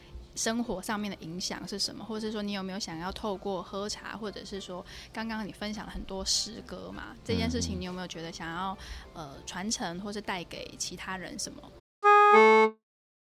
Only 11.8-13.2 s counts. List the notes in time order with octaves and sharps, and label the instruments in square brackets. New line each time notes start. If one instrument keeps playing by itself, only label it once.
[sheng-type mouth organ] G#4
A3 A4